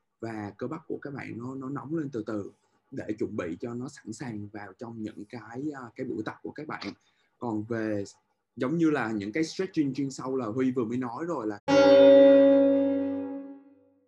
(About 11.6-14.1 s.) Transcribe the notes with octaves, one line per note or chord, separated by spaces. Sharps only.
G2 C#4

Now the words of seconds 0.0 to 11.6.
và cơ bắp của các bạn nó nó nóng lên từ từ để chuẩn bị cho nó sẵn sàng vào trong những cái ờ, cái buổi tập của các bạn. Còn về giống như là những cái stretching chuyên sâu là Huy vừa mới nói rồi là